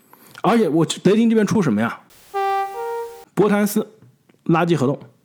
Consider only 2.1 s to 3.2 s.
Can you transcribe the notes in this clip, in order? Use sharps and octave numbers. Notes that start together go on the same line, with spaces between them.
G4
A#4